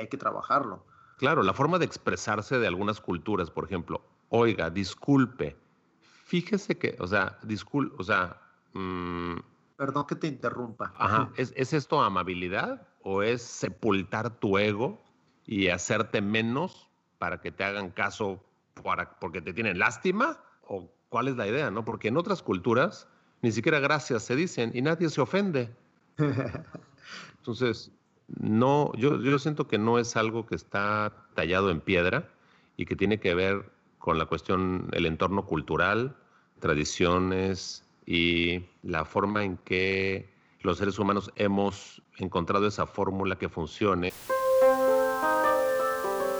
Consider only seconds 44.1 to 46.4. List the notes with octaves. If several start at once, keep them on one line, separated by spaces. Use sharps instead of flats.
C5
C4
A4
D#4
D5
E6
G3
C#5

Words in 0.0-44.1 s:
hay que trabajarlo. Claro, la forma de expresarse de algunas culturas, por ejemplo, oiga, disculpe, Fíjese que, o sea, disculpe, o sea... Mm, Perdón que te interrumpa. Ajá, ¿Es, esto amabilidad o es sepultar tu ego y hacerte menos para que te hagan caso para, porque te tienen lástima? ¿O cuál es la idea, no? Porque en otras culturas ni siquiera gracias se dicen y nadie se ofende. Entonces, no, yo, yo siento que no es algo que está tallado en piedra y que tiene que ver con la cuestión, el entorno cultural, tradiciones y la forma en que los seres humanos hemos encontrado esa fórmula que funcione.